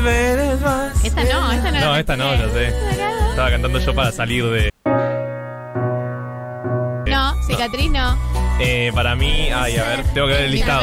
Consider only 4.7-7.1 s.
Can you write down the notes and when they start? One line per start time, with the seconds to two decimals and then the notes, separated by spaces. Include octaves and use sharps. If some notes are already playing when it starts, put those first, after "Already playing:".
4.86 B2 C#4 D#4
5.75 B2
6.64 B2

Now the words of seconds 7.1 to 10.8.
No, cicatriz no. Eh, para mí, ay, a ver, tengo que ver el Mi, listado.